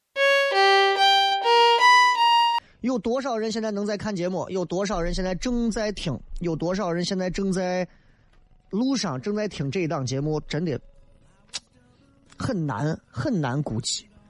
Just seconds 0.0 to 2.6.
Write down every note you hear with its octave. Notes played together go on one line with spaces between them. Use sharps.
C#5
G4
G5
A#4
B5
A#5